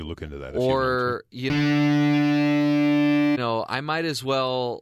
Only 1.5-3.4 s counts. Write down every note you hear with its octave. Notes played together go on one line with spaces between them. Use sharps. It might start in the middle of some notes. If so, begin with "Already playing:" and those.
Already playing: D3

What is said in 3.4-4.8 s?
know i might as well